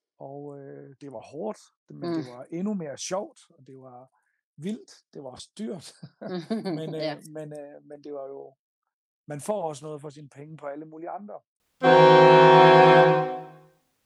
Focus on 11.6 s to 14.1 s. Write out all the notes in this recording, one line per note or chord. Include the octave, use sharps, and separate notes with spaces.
D#3 E3 C4 F#4